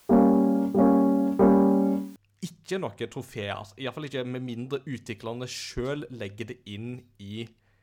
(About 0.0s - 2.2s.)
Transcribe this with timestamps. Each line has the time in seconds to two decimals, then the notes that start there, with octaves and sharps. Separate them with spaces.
0.09 G3 A#3 C#4
0.74 G3 A#3 C#4
1.39 G3 A#3 C#4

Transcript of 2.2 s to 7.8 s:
ikke noe trofeer. Iallfall ikke med mindre utviklerne sjøl legger det inn i